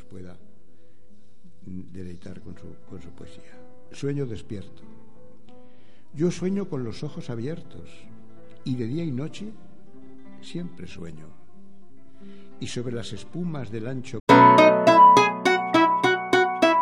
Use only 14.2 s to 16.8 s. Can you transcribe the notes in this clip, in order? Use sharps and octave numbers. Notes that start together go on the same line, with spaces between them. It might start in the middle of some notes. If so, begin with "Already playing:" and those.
B2 F#3 A3 B3 C#4 B4
D#4 D#5
E4 E5
G#4 G#5
F#4 F#5
E4 E5
F#4 F#5
F#4 F#5
E4 E5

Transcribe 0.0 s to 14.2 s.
pueda deleitar con su, con su poesía. Sueño despierto. Yo sueño con los ojos abiertos y de día y noche siempre sueño. Y sobre las espumas del ancho